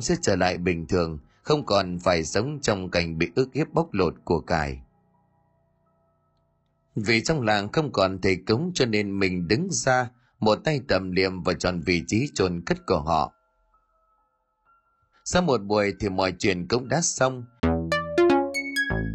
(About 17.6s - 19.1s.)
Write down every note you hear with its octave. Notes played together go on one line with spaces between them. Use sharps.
E2
D5
F4
C#4
C#7
G#6
A1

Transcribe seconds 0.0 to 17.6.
sẽ trở lại bình thường, không còn phải sống trong cảnh bị ức hiếp bóc lột của cải. Vì trong làng không còn thầy cúng cho nên mình đứng ra, một tay tầm liệm và chọn vị trí chôn cất của họ. Sau một buổi thì mọi chuyện cũng đã xong,